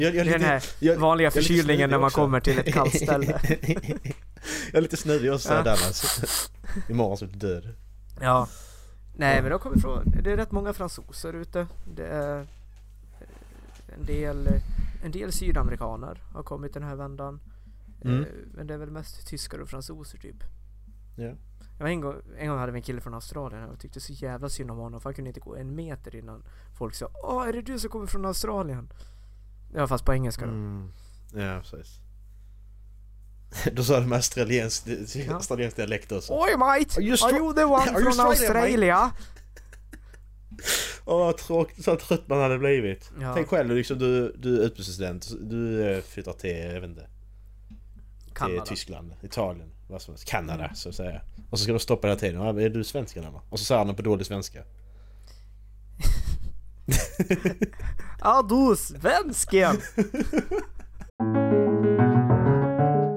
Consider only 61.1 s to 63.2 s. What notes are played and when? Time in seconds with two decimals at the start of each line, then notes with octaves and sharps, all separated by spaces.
61.20 A2
61.34 C#4
61.51 G#3
61.66 A2
61.83 G#3
61.99 B2
62.15 B2
62.30 E1
62.46 C#3
62.62 C#4
62.79 D3
62.94 G#3